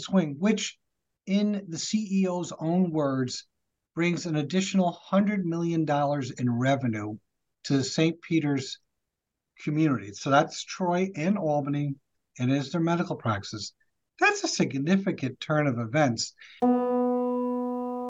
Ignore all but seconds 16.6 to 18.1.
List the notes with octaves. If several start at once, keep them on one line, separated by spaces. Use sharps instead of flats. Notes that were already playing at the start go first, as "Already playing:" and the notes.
B3